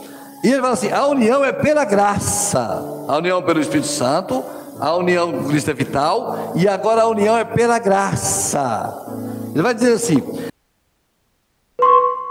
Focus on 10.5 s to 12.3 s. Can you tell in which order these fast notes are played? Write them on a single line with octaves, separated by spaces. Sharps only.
B4 C6 C#6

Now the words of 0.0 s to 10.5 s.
E ele fala assim: a união é pela graça, a união pelo Espírito Santo, a união com Cristo é vital, e agora a união é pela graça. Ele vai dizer assim: